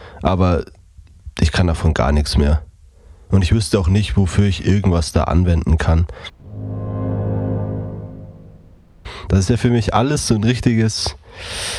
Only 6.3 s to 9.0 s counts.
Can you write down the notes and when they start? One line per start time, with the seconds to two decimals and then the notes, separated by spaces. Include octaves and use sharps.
6.44 G#1 F2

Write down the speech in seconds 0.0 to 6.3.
Aber ich kann davon gar nichts mehr. Und ich wüsste auch nicht, wofür ich irgendwas da anwenden kann.